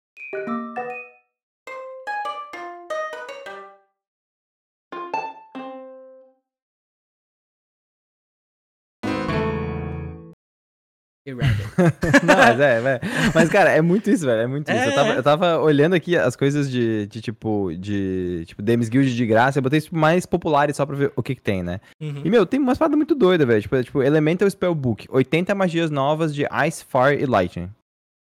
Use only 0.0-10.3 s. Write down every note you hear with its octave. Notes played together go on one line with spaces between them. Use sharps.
D7 D#7
G4 D#5 F#6 D7
A#3 D6 E6 A#6
B4 F#5 D#6 A6 A#6 E7
D#7
C5
G#5
D5
F4
D#5
B4
C#5
G3
F4
A5
C4
G#1 G#2 B3 C4
E2 C#3 E3 A3 C#6